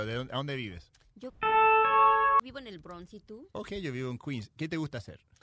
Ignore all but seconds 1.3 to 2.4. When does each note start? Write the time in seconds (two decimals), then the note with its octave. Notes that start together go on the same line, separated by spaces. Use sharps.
1.43 A4
1.85 C#5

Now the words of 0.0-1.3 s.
¿De dónde, ¿A dónde vives? Yo